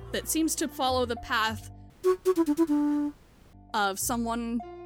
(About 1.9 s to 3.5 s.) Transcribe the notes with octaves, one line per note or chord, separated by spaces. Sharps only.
F#4
F#4
E4
D4
E4
D4